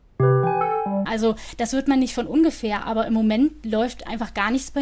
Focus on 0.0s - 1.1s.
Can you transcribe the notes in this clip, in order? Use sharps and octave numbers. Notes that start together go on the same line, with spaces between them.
C3 G4 B4
E3 G5 G#5
A4
G3